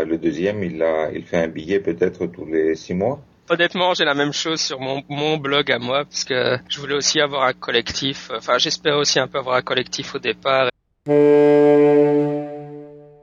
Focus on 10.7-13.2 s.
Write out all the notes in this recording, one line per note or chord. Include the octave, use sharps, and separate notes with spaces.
D3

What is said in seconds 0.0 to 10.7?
le deuxième il a il fait un billet peut-être tous les six mois. Honnêtement, j'ai la même chose sur mon, mon blog à moi, parce que je voulais aussi avoir un collectif. Enfin, j'espérais aussi un peu avoir un collectif au départ,